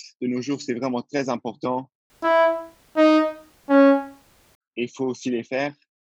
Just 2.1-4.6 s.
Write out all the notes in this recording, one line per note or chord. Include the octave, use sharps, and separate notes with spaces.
E4
D#4
C#4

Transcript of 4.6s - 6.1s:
et il faut aussi les faire.